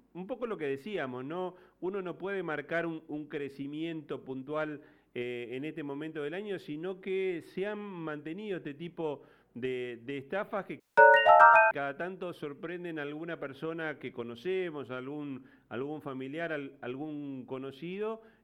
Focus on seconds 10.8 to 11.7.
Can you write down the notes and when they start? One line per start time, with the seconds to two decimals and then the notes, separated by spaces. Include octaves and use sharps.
10.97 A4 C#5 D5 A#5 F#6
11.14 A#6 F7
11.25 D#5 F5 G#5 A5 E6
11.40 A#5 D6 E6 F6 G6
11.53 E5 A5 G6 D#7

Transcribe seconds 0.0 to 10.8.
un poco lo que decíamos, ¿no? Uno no puede marcar un, un crecimiento puntual en este momento del año, sino que se han mantenido este tipo de, estafas que